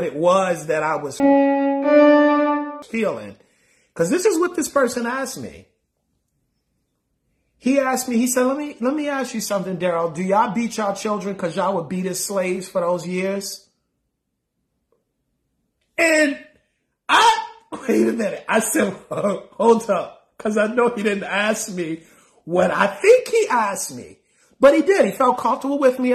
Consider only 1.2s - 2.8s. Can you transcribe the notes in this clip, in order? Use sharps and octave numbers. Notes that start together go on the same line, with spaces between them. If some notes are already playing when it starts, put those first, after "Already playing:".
Already playing: C#4
D4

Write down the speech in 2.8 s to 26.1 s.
feeling. Cause this is what this person asked me. He asked me, he said, let me, let me ask you something, Darrell. Do y'all beat y'all children cause y'all were beat as slaves for those years? And I, wait a minute. I said, hold up. Cause I know he didn't ask me what I think he asked me, but he did. He felt comfortable with me